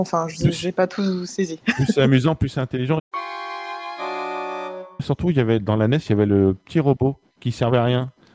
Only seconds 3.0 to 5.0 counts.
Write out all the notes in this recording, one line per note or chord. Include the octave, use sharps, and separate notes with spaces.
F4 G4 G#5 C6 C#6
F#3 D4 D#5 D6